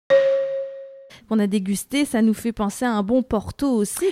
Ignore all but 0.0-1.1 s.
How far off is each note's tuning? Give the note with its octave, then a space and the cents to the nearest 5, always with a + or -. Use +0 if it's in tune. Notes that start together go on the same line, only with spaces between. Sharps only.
C#5 -40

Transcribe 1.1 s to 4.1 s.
qu'on a dégusté, ça nous fait penser à un bon Porto aussi.